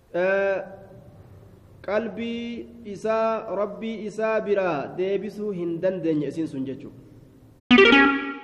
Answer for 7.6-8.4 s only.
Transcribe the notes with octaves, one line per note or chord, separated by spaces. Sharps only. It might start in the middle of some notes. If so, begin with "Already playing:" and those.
B3
G4
A#4
C#4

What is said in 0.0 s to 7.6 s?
qalbii isaa rabbii isaa biraa deebisuu hin dandeenye isiin sun jechuudha